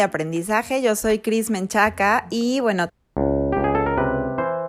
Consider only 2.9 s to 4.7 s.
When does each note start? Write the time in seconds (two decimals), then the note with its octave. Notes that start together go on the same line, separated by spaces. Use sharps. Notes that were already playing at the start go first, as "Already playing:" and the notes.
3.17 C#2
3.53 C#2 G4
3.64 G#4
3.75 A4
3.86 A#4
3.98 C3 B4
4.38 E3 C5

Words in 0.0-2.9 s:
aprendizaje. Yo soy Cris Menchaca y bueno,